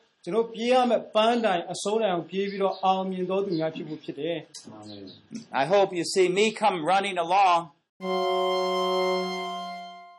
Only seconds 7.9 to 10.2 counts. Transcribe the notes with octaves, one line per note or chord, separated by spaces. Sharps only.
F#3 F5 C6